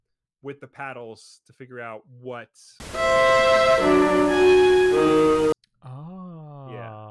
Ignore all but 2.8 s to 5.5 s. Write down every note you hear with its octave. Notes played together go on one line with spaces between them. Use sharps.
C5 E5
F#3 D4
F#4 G#5
D#3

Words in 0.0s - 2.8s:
with the paddles to figure out what.